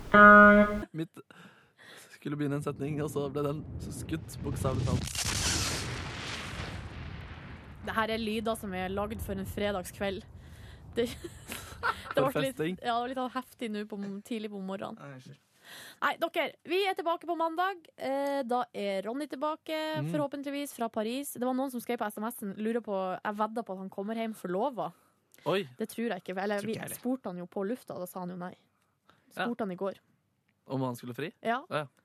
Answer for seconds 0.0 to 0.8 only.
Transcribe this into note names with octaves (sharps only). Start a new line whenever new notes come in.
G#3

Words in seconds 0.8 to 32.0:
mitt skulle begynne en setning, og så ble den skutt, bokstavelig talt. Det her er lyder som er lagd for en fredagskveld. Det, det ble litt, ja, det litt sånn heftig nå på, tidlig på morgenen. Nei, dere, vi er tilbake på mandag. Eh, Da er Ronny tilbake, Mm. forhåpentligvis, fra Paris. Det var noen som skrev på SMS-en lurer på, Jeg vedda på at han kommer hjem forlova. Oi. Det tror jeg ikke. Eller jeg ikke vi spurte han jo på lufta, da sa han jo nei. Spurte han i går. Om han skulle fri? Ja. Ja.